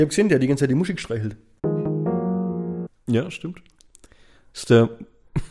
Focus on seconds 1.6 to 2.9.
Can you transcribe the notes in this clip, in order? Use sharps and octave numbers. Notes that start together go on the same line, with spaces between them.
D#3 F3 G#3
D#3
F3 F#3 A#3
F#3
F3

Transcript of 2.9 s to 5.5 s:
Ja, stimmt. Ist der